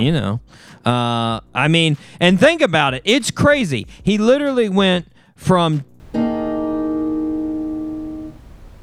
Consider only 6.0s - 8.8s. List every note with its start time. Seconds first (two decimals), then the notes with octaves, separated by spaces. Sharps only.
6.14 A2 D#3 A#3 D#4 G#4